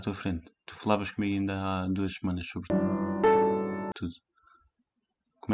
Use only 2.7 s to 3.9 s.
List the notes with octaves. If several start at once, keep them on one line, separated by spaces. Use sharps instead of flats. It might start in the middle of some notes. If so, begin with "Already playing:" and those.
Already playing: G1 F#2 E3 D4
A4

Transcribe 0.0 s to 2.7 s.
tua frente. Tu falavas comigo ainda há duas semanas sobre